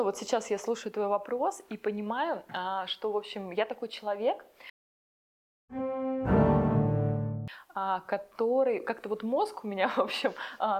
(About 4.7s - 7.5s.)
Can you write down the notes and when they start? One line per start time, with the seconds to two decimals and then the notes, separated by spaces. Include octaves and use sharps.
5.72 C4
6.26 A1 D#2 D3 D#3 G3 A3
6.68 A2 D3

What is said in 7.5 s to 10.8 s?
а, который, как-то вот мозг у меня, в общем, а,